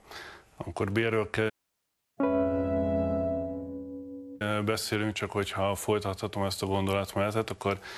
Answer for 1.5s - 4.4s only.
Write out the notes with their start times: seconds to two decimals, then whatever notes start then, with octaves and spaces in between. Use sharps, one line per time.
2.20 G#1 F2 G#3 C#4 B4 E5